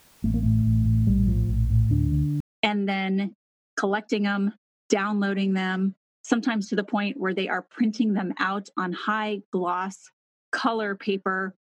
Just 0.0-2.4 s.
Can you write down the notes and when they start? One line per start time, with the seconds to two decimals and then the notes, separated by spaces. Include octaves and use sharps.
0.24 A1 A3
0.34 A#3
0.43 A2 A3
0.66 A1
0.86 A2
1.07 A#1 G3
1.28 A2 F3
1.48 A#1
1.70 A2
1.90 D2 D4
2.12 D3